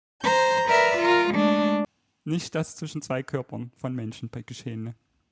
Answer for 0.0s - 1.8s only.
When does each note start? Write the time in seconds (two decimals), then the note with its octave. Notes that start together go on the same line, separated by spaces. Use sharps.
0.22 C5 A#5 G6
0.67 A#4 B4 D5 E5
0.99 F4 A#4
1.31 G#3 A3 D4